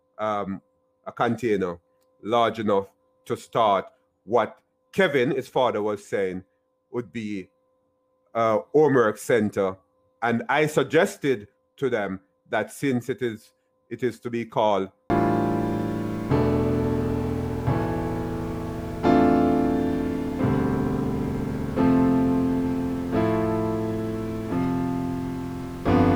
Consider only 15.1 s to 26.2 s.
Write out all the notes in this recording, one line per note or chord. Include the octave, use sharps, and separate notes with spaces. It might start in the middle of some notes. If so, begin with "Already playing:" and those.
Already playing: A2 E3 G3 D4 F4
E1 E2 B2 A3 D4
B1 A2 E3 A3
F2 E3 A3 D4 F4
E1 D2 D3 G3 C4
F2 C3 F3 A3 C4
A2 F3 A3 E4
F2 C3 F3
G1 F2 D3 F3 B3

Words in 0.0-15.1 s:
um, a container large enough to start what Kevin, his father, was saying would be a homework center. And I suggested to them that since it is it is to be called